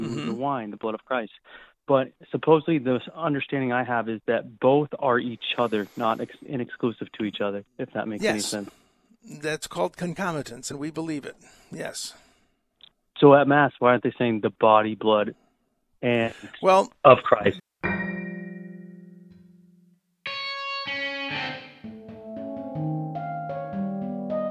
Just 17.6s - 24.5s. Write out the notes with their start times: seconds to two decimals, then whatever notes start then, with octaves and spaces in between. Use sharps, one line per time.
17.84 F3 G3 A#6 D7
20.27 C#5
20.87 C#4
21.31 D3 C4
21.84 A3
22.09 A3
22.37 C#4
22.57 C4
22.75 D#3
23.15 F5
23.49 C#5
23.73 G3
24.02 B3
24.30 D#5